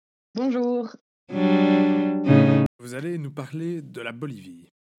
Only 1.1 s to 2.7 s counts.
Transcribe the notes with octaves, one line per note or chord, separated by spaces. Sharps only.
F#3 G3 D4
A2 C#3 D#4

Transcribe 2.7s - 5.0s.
Vous allez nous parler de la Bolivie.